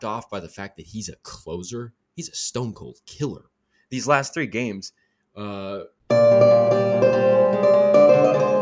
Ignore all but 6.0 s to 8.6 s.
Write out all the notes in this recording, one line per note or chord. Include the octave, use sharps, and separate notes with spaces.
A#2 D5
G3
D5
A#2
G3 D5
A#2
C5
G3
G#3
G#3
D5
G#3
D3 D5
D3 C5
D#5
G#3 D5
C5